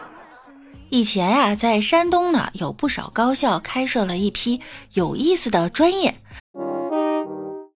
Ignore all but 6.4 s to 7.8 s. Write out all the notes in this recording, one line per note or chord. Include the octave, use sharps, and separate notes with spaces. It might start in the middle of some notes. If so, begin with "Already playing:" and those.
G#2 D#3 G3 C#4 F4
D#4 G4
G2 D#3 G3 D#4 G4